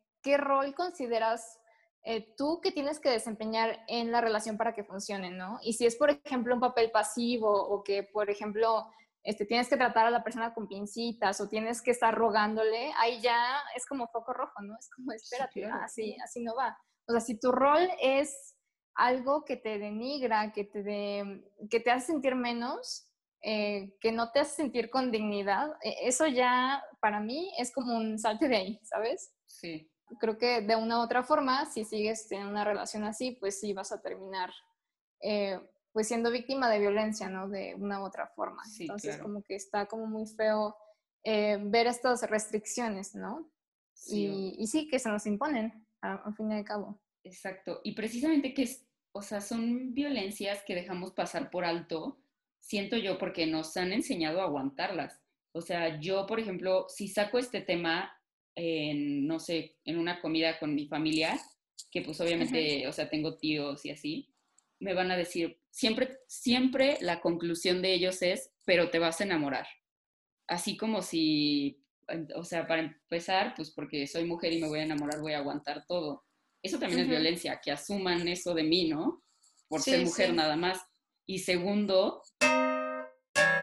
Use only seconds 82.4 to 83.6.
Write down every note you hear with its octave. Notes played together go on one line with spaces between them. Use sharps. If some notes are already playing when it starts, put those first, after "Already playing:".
C4 C5 D#5 A#5
E3 F#3 G3 C#5